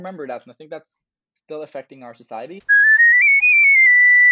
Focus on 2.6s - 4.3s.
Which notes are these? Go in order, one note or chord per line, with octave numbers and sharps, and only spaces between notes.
G#6
A6
A#6
B6
D7
C#7
D#7
D7
C#7
C7
B6